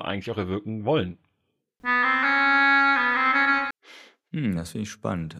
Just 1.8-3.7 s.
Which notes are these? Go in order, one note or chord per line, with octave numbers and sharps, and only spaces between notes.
B3
C4
C#4
B3
C4
C#4
C#4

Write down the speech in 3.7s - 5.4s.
Hm, das finde ich spannend.